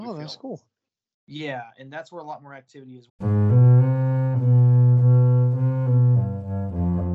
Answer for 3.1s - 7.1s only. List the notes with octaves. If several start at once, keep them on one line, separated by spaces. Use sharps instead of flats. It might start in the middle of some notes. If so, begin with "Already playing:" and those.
G#2
B2
C3
B2
B2
C3
B2
G2
G2
F2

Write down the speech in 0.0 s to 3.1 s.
we Oh, that's cool. Yeah, and that's where a lot more activity is.